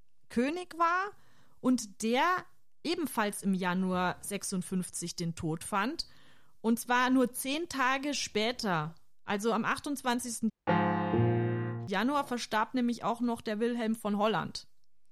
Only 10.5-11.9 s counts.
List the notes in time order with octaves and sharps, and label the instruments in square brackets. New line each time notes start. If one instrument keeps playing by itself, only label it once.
[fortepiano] G#2 F3
[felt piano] A#2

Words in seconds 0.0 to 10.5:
König war und der ebenfalls im Januar 56 den Tod fand. Und zwar nur zehn Tage später. Also am 28.